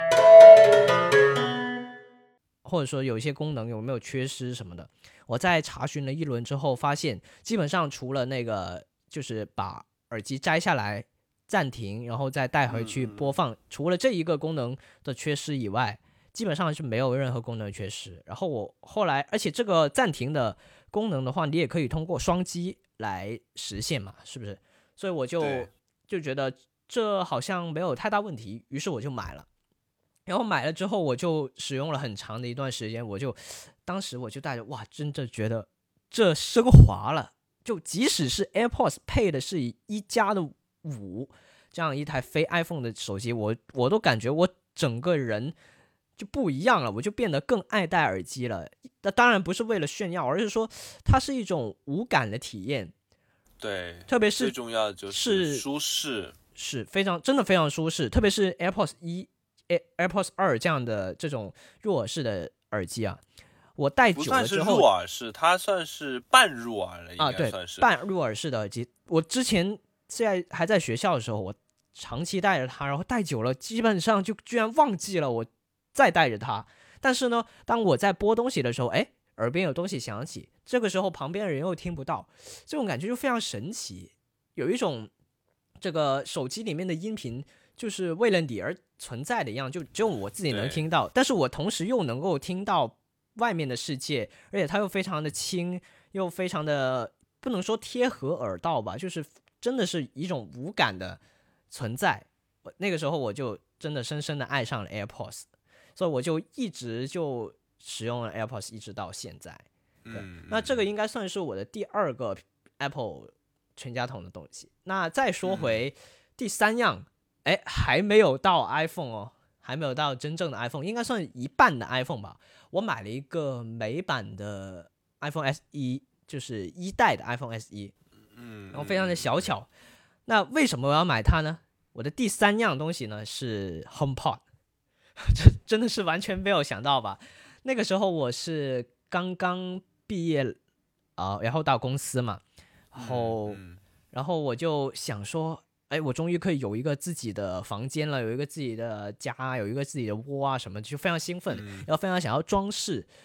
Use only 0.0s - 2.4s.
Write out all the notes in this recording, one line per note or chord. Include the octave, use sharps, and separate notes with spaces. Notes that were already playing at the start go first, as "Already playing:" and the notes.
Already playing: E3
B4
A3 C5
G3 A#4
A4
C#3
A#4
F3 B4
C#3 C#5
B3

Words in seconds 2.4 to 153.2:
或者说有一些功能有没有缺失什么的。我在查询了一轮之后，发现基本上除了那个就是把耳机摘下来。暂停，然后再带回去播放。除了这一个功能的缺失以外，基本上是没有任何功能缺失。然后我后来，而且这个暂停的功能的话，你也可以通过双击来实现嘛，是不是？所以我就就觉得这好像没有太大问题，于是我就买了。然后买了之后，我就使用了很长的一段时间。我就当时我就带着哇，真的觉得这升华了。就即使是 AirPods 配的是一加的。五 这样一台非 iPhone 的手机，我我都感觉我整个人 就不一样了，我就变得更爱戴耳机了。那当然不是为了炫耀，而是说它是一种无感的体验。对，特别是最重要的就是舒适，是非常真的非常舒适。特别是 AirPods 一、Air AirPods 二这样的这种入耳式的耳机啊，我戴久了之后，入耳式，它算是半入耳了，啊，对，半入耳式的耳机，我之前。在还在学校的时候，我长期带着它，然后带久了，基本上就居然忘记了我再带着它。但是呢，当我在播东西的时候，哎，耳边有东西响起，这个时候旁边的人又听不到，这种感觉就非常神奇，有一种这个手机里面的音频就是为了你而存在的一样，就只有我自己能听到，但是我同时又能够听到外面的世界，而且它又非常的轻，又非常的不能说贴合耳道吧，就是。真的是一种无感的存在，我那个时候我就真的深深的爱上了 AirPods，所以我就一直就使用了 AirPods，一直到现在。嗯，那这个应该算是我的第二个 Apple 全家桶的东西。那再说回第三样，哎，还没有到 iPhone 哦，还没有到真正的 iPhone，应该算一半的 iPhone 吧。我买了一个美版的 iPhone SE，就是一代的 iPhone SE。嗯，然后非常的小巧，那为什么我要买它呢？我的第三样东西呢是 HomePod，这真的是完全没有想到吧？那个时候我是刚刚毕业啊，然后到公司嘛，然后然后我就想说，哎，我终于可以有一个自己的房间了，有一个自己的家，有一个自己的窝啊什么，就非常兴奋，然后非常想要装饰，